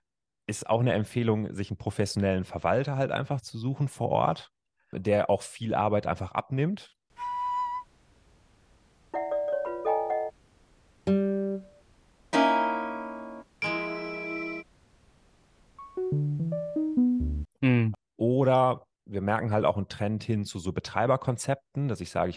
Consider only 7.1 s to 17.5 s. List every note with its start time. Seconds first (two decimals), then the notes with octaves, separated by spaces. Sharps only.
7.18 B5
9.14 E4 D5 E5 F#5
9.32 D5
9.48 C#5 D5
9.65 F4 B4 B5
9.85 A4 D#5 G5 G#5 A#5
10.10 D#5 F#5
11.07 G3
12.33 A#3 C#4 D#4 E4
13.62 F3 G#3 A#3 E4 E5 D7
15.79 C#6
15.97 F#4
16.12 D3
16.39 E3
16.52 D5
16.76 D#4
16.97 B3
17.20 D2